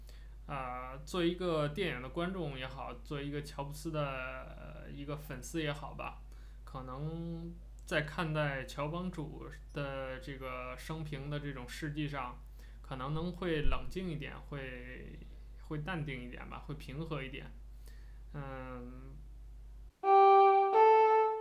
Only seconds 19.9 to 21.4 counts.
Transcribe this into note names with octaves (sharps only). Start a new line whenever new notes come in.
G4
A4